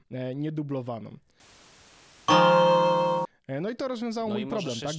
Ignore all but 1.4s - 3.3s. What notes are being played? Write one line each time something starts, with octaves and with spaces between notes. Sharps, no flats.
D#3 F3 G#3 C5 A#5 C#6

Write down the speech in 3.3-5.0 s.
E, no i to rozwiązało no mój problem, tak?